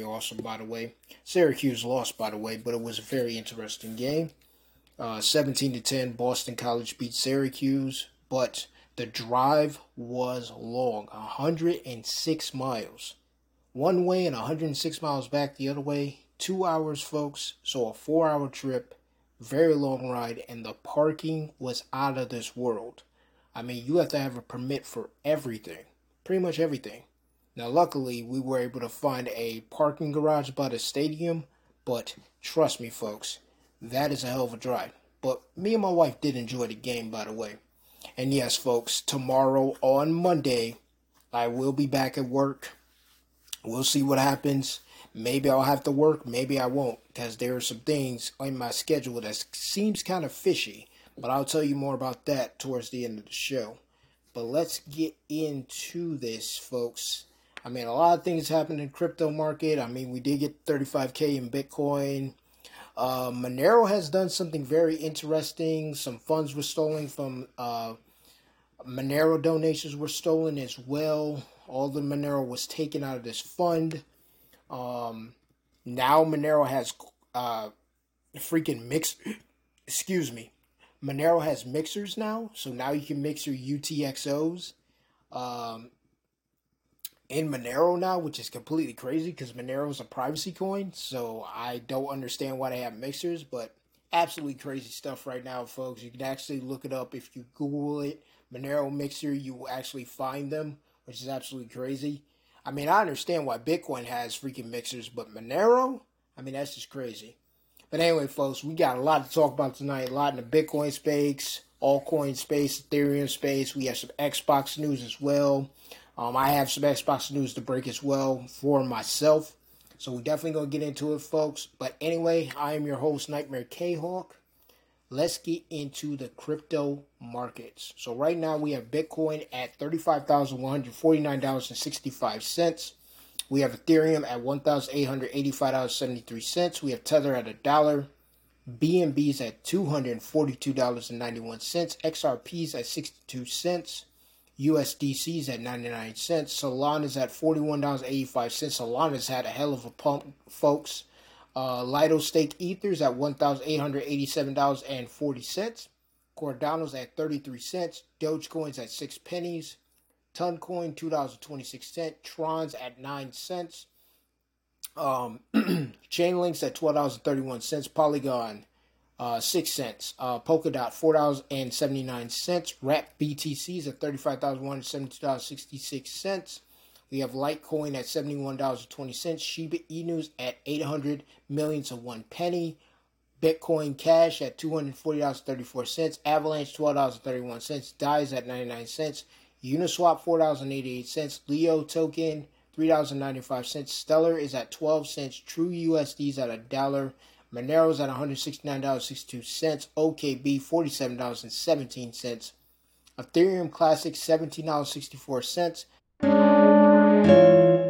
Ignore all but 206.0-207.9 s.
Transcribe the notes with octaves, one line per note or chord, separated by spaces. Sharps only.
G#3 C#4 D4
E3 F4 C#5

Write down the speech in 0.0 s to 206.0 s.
awesome, by the way. Syracuse lost, by the way, but it was a very interesting game. Uh, 17 to 10, Boston College beat Syracuse, but the drive was long 106 miles. One way and 106 miles back the other way. Two hours, folks. So a four hour trip, very long ride, and the parking was out of this world. I mean, you have to have a permit for everything, pretty much everything. Now, luckily, we were able to find a parking garage by the stadium, but trust me, folks, that is a hell of a drive. But me and my wife did enjoy the game, by the way. And yes, folks, tomorrow on Monday, I will be back at work. We'll see what happens. Maybe I'll have to work, maybe I won't, because there are some things in my schedule that seems kind of fishy. But I'll tell you more about that towards the end of the show. But let's get into this, folks. I mean, a lot of things happened in crypto market. I mean, we did get 35k in Bitcoin. Uh, Monero has done something very interesting. Some funds were stolen from uh, Monero donations were stolen as well. All the Monero was taken out of this fund. Um, now Monero has uh, freaking mix. Excuse me. Monero has mixers now, so now you can mix your UTXOs. Um, in Monero now, which is completely crazy because Monero is a privacy coin. So I don't understand why they have mixers, but absolutely crazy stuff right now, folks. You can actually look it up if you Google it. Monero mixer, you will actually find them, which is absolutely crazy. I mean, I understand why Bitcoin has freaking mixers, but Monero, I mean, that's just crazy. But anyway, folks, we got a lot to talk about tonight. A lot in the Bitcoin space, altcoin space, Ethereum space. We have some Xbox news as well. Um, I have some Xbox news to break as well for myself. So we're definitely gonna get into it, folks. But anyway, I am your host, Nightmare K Hawk. Let's get into the crypto markets. So right now we have Bitcoin at thirty-five thousand one hundred forty-nine dollars and sixty-five cents. We have Ethereum at one thousand eight hundred eighty-five dollars seventy-three cents. We have Tether at a dollar. BNBs at two hundred forty-two dollars and ninety-one cents. XRPs at sixty-two cents. USDC is at 99 cents. Solana is at $41.85. Solana's had a hell of a pump, folks. Uh, Lido Stake Ethers at $1,887.40. Cardano's at 33 cents. Dogecoin's at 6 pennies. Toncoin, $2.26. Tron's at 9 cents. Um, Chainlink's at $12.31. Polygon, uh, six cents. Uh, Polkadot four dollars and seventy nine cents. Wrap is at thirty five thousand one hundred seventy two dollars sixty six cents. We have Litecoin at seventy one dollars and twenty cents. Shiba Inus at eight hundred millions of one penny. Bitcoin Cash at two hundred forty dollars thirty four cents. Avalanche twelve dollars thirty one cents. Dai's at ninety nine cents. Uniswap four dollars and eighty eight cents. Leo token three dollars and ninety five cents. Stellar is at twelve cents. True USD is at a dollar. Monero's at $169.62. OKB $47.17. Ethereum Classic $17.64.